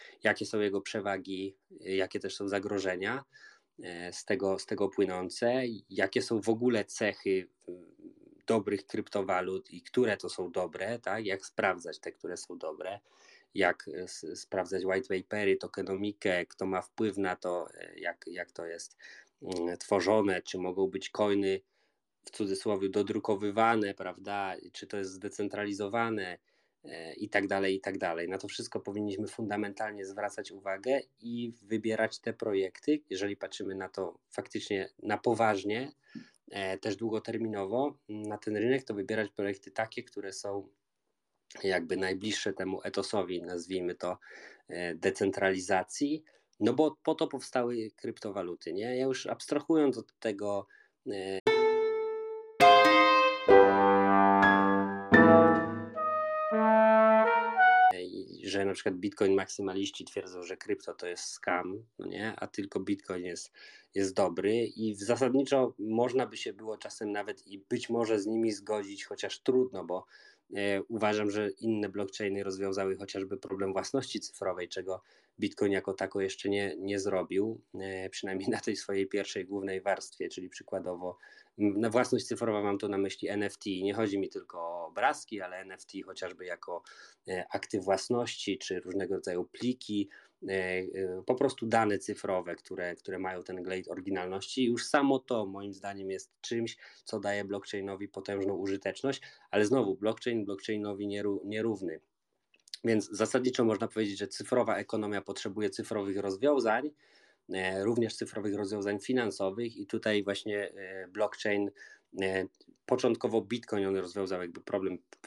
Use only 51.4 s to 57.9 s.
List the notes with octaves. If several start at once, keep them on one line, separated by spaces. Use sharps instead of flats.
A4
G#4 C5 F5 C6
D#4
G2 G4 B4
G#6
G#2 E3 A#3 A6
D#5
A3
A#4
F#5